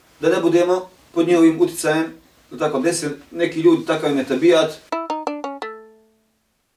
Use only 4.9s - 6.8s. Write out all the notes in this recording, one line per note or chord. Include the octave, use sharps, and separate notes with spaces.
E4
D#4
D4
C#4
A3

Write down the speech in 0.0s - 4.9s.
da ne budemo pod njihovim uticajem, tako desi neki ljudi takav im tabijat,